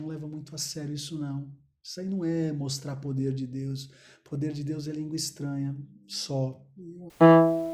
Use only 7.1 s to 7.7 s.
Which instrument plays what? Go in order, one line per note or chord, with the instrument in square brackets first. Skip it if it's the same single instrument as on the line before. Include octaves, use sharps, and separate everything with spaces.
[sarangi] E3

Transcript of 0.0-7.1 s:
não leva muito a sério isso, não. Isso aí não é mostrar poder de Deus. Poder de Deus é língua estranha, só. Eu